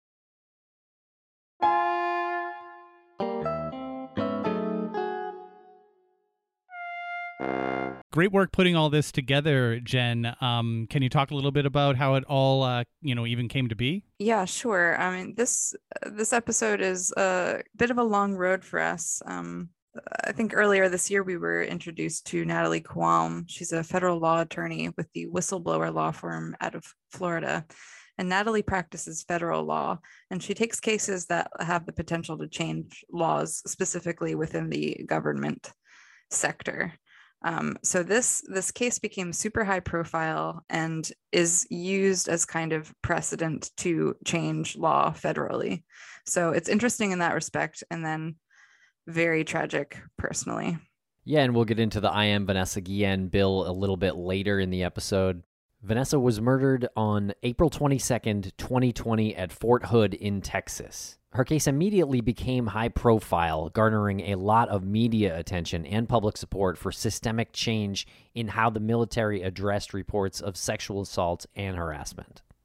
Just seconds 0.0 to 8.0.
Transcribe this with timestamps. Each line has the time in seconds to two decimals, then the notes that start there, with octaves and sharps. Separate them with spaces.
1.62 F4 G#5
3.20 G3 A#3
3.42 D#2 E5
3.72 C4
4.17 G#2 B3 C#4 E5
4.44 F#3 A3 D#4 G#4 A4 E5
4.94 F#4 G#4
6.71 F5
7.40 C2 F5